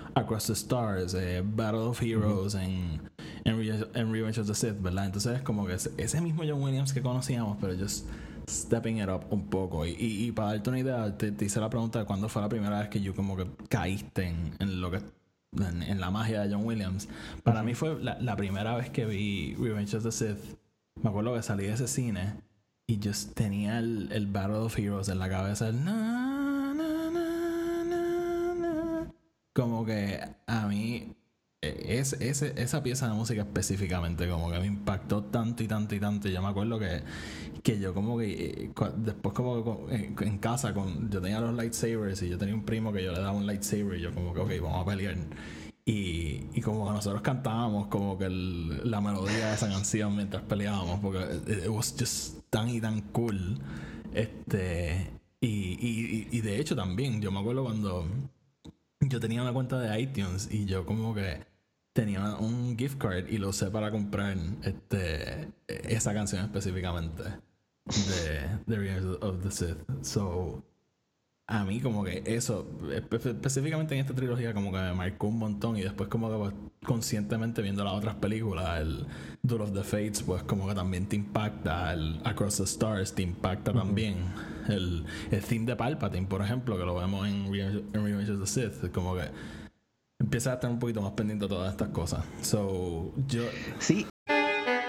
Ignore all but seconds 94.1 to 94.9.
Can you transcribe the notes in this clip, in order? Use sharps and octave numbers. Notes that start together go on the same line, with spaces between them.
D4 G#4
B3